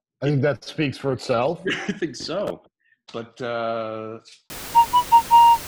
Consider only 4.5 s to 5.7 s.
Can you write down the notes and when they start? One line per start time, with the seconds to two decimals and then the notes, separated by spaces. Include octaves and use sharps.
4.75 A#5
4.93 B5
5.12 A#5
5.31 A#5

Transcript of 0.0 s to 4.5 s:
I think that speaks for itself. I think so but uh,